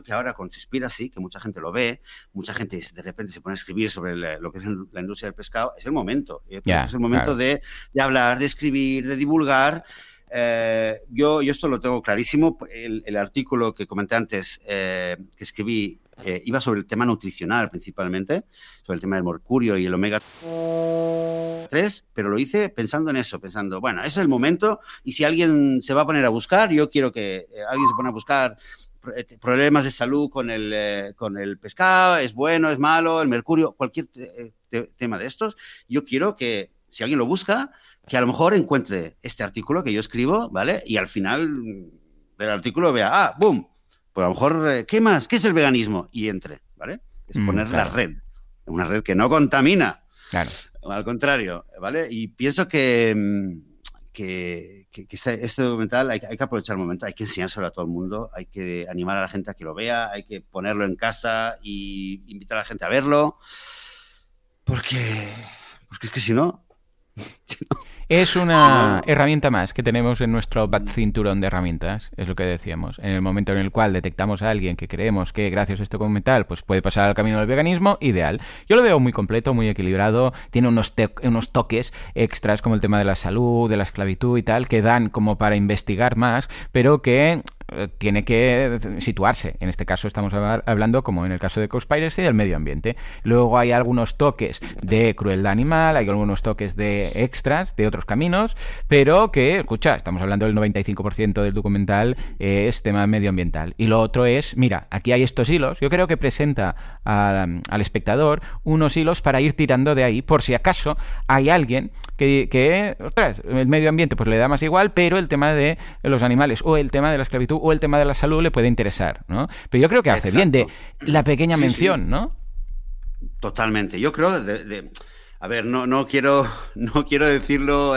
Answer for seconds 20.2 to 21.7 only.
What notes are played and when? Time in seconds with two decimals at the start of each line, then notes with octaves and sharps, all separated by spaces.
20.43 E3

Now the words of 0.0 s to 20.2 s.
que ahora con Inspira sí, que mucha gente lo ve, mucha gente de repente se pone a escribir sobre lo que es la industria del pescado, es el momento. es el momento de, de hablar, de escribir, de divulgar eh, yo, yo esto lo tengo clarísimo. El, artículo que comenté antes, eh, que escribí, eh, iba sobre el tema nutricional principalmente, sobre el tema del mercurio y el omega